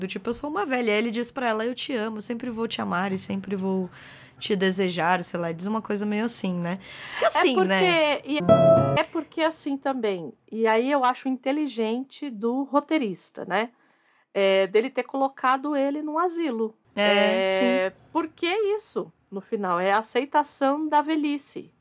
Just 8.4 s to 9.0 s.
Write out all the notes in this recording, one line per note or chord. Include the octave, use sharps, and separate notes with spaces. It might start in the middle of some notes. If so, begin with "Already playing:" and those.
Already playing: F3
C#3 E5
C#3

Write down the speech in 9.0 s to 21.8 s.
é porque assim também. E aí eu acho inteligente do roteirista, né? É, dele ter colocado ele num asilo. É, Porque é isso, no final. É a aceitação da velhice.